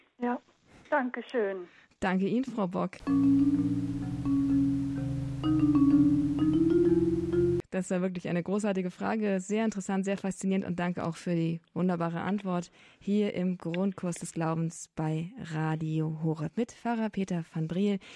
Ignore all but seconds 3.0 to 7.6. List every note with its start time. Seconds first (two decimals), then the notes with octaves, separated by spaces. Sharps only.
3.07 A#2 F3 C#4
3.24 C#4
3.39 D4
3.54 A#2 F3
4.02 D2 C3 F3
4.25 C#4
4.49 D2 C3 F3 C#4
4.96 D2 C3 D#3
5.44 D2 C3 D#3 D#4
5.59 D4
5.75 C#4
5.91 F#2 C#3 F3 D4
6.38 F#2 C#3 F3 D#4
6.53 E4
6.70 F4
6.85 E2 C3 F3 E4
7.33 E2 C3 F3 F4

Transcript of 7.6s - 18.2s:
Das war wirklich eine großartige Frage. Sehr interessant, sehr faszinierend und danke auch für die wunderbare Antwort hier im Grundkurs des Glaubens bei Radio Horeb mit Pfarrer Peter van Briel.